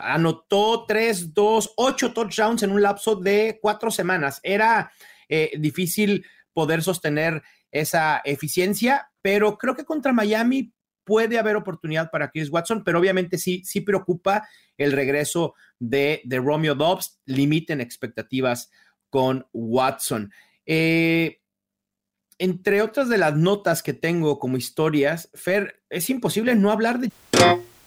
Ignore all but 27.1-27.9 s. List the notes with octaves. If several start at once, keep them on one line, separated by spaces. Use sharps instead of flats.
G#2 B2 F3